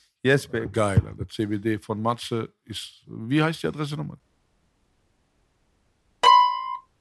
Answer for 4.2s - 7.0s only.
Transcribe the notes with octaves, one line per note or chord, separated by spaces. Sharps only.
B5 C6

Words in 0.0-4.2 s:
Yes, Baby. Geil, der CBD von Matze ist, wie heißt die Adresse nochmal?